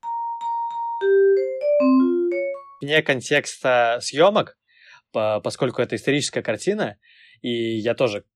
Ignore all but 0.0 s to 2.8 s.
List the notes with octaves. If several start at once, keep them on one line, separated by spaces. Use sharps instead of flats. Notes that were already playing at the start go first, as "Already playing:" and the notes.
A#5
A#5
A#5
G4
C5
D5
C4
F4
C#5
C#6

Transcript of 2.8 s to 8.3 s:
вне контекста съемок, поскольку это историческая картина, и я тоже